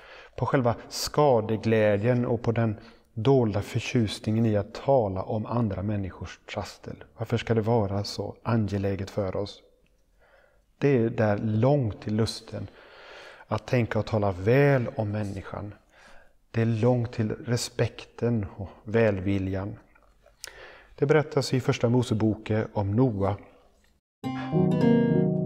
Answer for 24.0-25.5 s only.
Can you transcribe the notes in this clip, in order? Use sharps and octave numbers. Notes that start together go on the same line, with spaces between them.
C3 C4
D#3 F#3
B3
C3 A#3
D#3 F#3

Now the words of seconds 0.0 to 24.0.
På själva skadeglädjen och på den dolda förtjusningen i att tala om andra människors trassel. Varför ska det vara så angeläget för oss? Det är där långt till lusten att tänka och tala väl om människan. Det är långt till respekten och välviljan. Det berättas i Första Moseboken om Noa